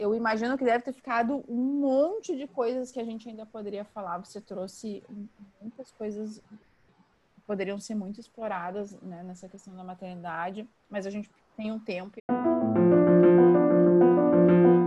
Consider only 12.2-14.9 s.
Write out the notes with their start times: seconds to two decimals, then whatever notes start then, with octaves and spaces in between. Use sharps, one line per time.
12.29 B3
12.44 E4
12.60 A2
12.75 F3
12.92 D4
13.07 F3
13.23 F3
13.38 B3
13.54 D4
13.70 F3
13.86 F3
14.01 B3
14.17 D4
14.32 F3
14.48 F3
14.64 B3